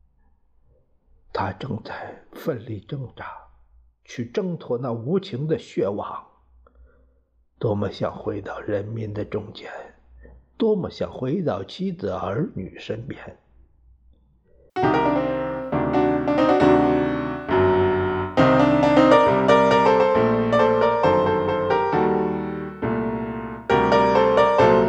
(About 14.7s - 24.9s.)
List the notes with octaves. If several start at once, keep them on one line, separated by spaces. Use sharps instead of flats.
F#4
C2 C3 D#3 D#4 G4
G4 A#4
D4
C4
D2 C3 D#3 D4
D4 F#4
D4
C4 D#4
D4 F#4
D2 C3 D#3 D4 F#4
G1 F#2 F#3
C2 C3 D#3 C4 D#4
D4
D4
C4 D#4
A#4 D5
C2 C3 G3
A#4 D5
A#4 D5
A4 C5
A4 C5
A#1 A#2 A3
D5
A4 C5
A#4 D5
G1 F#2 D#3 A4 C5
A4 C5
A4 C5
G4 A#4
D#2 D#3 G3 F#4 A4
C2 A#2 A3
D2 C3 G3 G4 A#4
A#4 D5
A4 C5
A#4 D5
C2 A#2 F#3 A4 C5